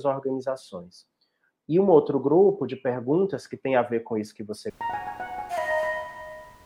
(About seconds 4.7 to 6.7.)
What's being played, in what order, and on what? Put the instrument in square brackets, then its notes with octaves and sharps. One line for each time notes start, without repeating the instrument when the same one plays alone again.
[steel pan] A#5
F#5
G#5
G#5
F#5
G#5
[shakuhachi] F5
[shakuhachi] D#5 [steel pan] B5
[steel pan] A#5
B5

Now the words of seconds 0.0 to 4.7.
organizações. E um outro grupo de perguntas que tem a ver com isso que você